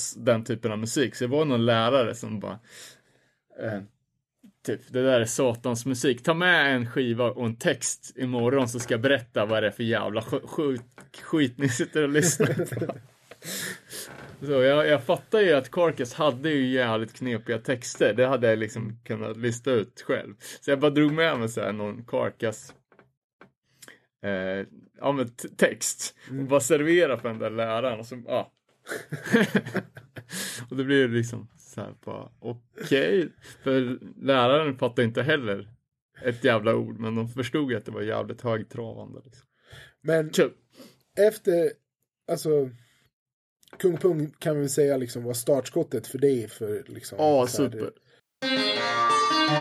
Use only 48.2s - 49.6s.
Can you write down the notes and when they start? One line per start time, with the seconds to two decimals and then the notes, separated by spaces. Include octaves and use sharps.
48.42 C4
48.56 G#3
48.76 A#2
49.09 A4
49.30 D#4
49.48 D3